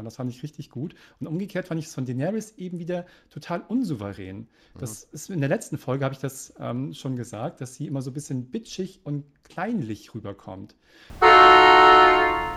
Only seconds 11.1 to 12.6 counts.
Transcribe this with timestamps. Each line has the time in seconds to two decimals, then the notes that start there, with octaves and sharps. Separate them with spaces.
11.23 D#4 F4 F#4 A4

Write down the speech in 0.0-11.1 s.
Und das fand ich richtig gut. Und umgekehrt fand ich es von Daenerys eben wieder total unsouverän. Das mhm. ist in der letzten Folge habe ich das ähm, schon gesagt, dass sie immer so ein bisschen bitchig und kleinlich rüberkommt.